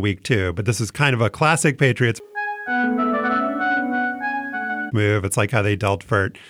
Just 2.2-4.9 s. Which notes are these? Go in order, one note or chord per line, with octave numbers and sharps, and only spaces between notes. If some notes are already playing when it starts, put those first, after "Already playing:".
Already playing: G#4
G#5
B3 F#5
A3
A3 E5
B3 D5
F#5
C#4 E5
D4
C#4 F#5
B3
C#4 F#5
C#4 G#5
A3 F#5
D4 F#5